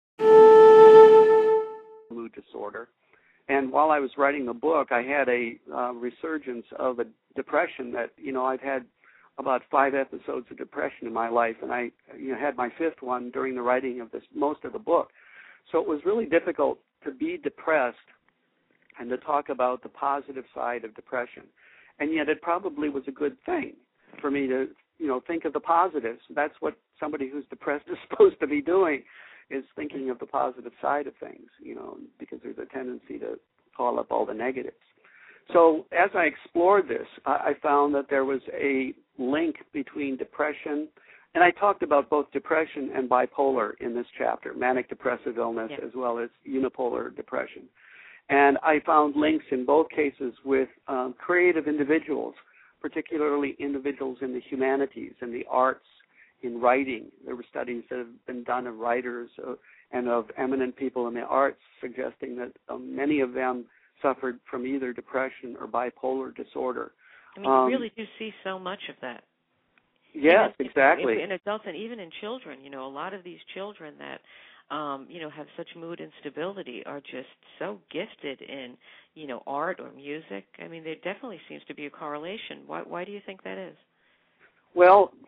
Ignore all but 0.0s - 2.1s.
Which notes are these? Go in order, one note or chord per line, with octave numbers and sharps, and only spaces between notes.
A4